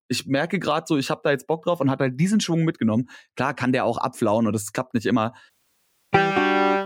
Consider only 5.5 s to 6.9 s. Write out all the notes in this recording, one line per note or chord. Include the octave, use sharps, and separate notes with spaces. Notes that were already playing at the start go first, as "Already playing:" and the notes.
E3 G3 G4
D4 F#4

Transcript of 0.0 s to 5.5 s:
Ich merke gerade so, ich habe da jetzt Bock drauf und hat halt diesen Schwung mitgenommen. Klar kann der auch abflauen und das klappt nicht immer.